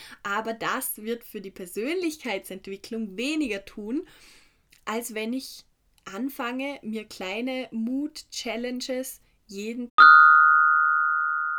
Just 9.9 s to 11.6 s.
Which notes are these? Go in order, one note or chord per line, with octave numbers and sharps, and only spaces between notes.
D#6 F6 F#6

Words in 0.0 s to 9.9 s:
aber das wird für die Persönlichkeitsentwicklung weniger tun, als wenn ich anfange, mir kleine Mut-Challenges jeden